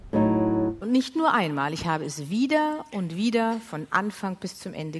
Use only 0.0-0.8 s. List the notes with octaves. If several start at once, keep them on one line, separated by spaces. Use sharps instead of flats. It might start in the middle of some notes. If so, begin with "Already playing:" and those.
A2 F#3 D#4